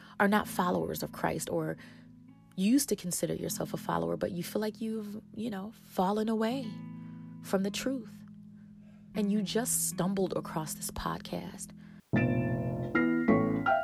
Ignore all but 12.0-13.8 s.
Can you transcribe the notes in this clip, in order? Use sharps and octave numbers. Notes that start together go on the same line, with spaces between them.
F1 A#1 B2 A6 D7 E7
E3 B3 F6 A#6 C7
A1 A2 B3 C#4 C#6 B6
E5 F5 G5 F6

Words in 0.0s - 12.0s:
are not followers of Christ or used to consider yourself a follower, but you feel like you've, you know, fallen away from the truth. And you just stumbled across this podcast